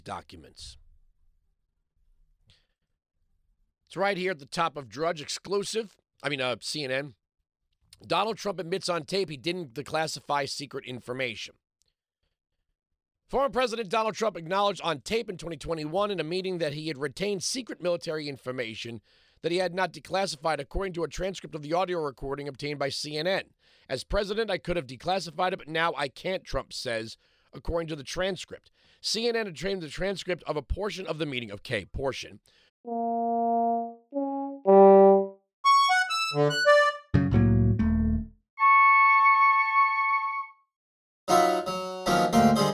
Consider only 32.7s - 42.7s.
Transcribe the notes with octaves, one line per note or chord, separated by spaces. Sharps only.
A#3
C#4
G3
C#6
F#5
E6
D3
F#6
D5
F#2 C#3
C2 A2 F#3 A#3
D#1 A3
A5 C#6
F#3 D#4 F4 F#4 B4 E5
F#3
D#3 F3 F#3 A#3 B3 C#4
D2 G#2 A#3 G5 C6
D3 G3 G#3 G#4 C5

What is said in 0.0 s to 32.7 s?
documents. It's right here at the top of Drudge exclusive. I mean, uh, CNN. Donald Trump admits on tape he didn't declassify secret information. Former President Donald Trump acknowledged on tape in 2021 in a meeting that he had retained secret military information that he had not declassified, according to a transcript of the audio recording obtained by CNN. As president, I could have declassified it, but now I can't, Trump says, according to the transcript. CNN obtained the transcript of a portion of the meeting, okay, portion,